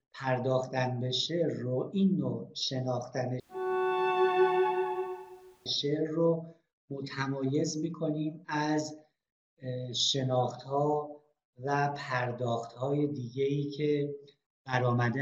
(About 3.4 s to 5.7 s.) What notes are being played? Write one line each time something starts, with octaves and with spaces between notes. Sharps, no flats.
F#4 A5